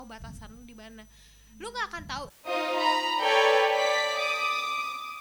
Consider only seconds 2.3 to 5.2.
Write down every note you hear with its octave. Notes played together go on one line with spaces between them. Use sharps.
D#4 F4 C5 D#5 D#6
A#5 B5
A4 B4 C#5 D5 G5
D5 B6
D6 D#6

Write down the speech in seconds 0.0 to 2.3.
batasan lu di mana. Lu nggak akan tahu.